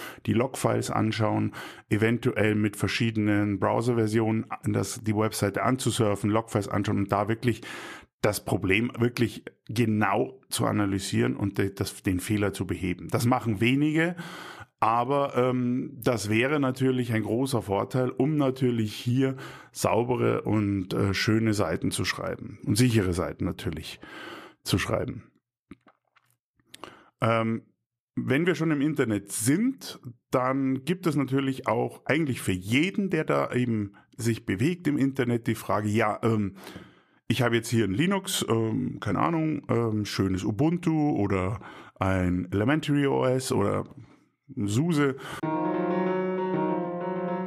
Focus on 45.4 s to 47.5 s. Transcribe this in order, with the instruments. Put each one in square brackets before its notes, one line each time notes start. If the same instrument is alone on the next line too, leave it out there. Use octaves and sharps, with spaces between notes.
[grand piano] D#3
F3
F#3
F3
F#3
F#3
F#3
D#3
F3
F3
F#3
F3
F#3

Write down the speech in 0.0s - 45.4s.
die Logfiles anschauen, eventuell mit verschiedenen Browserversionen das, die Webseite anzusurfen, Logfiles anschauen und da wirklich das Problem wirklich genau zu analysieren und das, den Fehler zu beheben. Das machen wenige, aber ähm, das wäre natürlich ein großer Vorteil, um natürlich hier saubere und äh, schöne Seiten zu schreiben und sichere Seiten natürlich zu schreiben. Ähm, wenn wir schon im Internet sind, dann gibt es natürlich auch eigentlich für jeden, der da eben sich bewegt im Internet, die Frage, ja, ähm, ich habe jetzt hier ein Linux, ähm, keine Ahnung, ähm, schönes Ubuntu oder ein Elementary OS oder SUSE